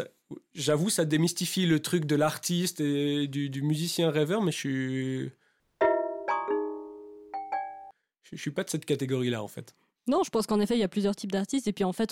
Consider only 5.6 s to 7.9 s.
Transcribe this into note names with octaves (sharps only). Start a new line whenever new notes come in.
E4 F4 G4 B4 D#5 E5
D5 G#5 A#5 C6 C#6 D#6
D#4 G#4
G5
D5 G5 G#5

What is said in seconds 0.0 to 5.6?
j'avoue, ça démystifie le truc de l'artiste et du, musicien rêveur, mais je suis,